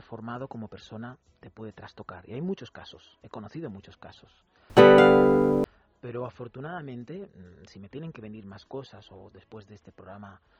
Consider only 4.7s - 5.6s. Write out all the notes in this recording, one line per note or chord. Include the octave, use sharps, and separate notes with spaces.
D3 G3 B3 F#5
F5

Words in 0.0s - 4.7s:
formado como persona, te puede trastocar. Y hay muchos casos, he conocido muchos casos.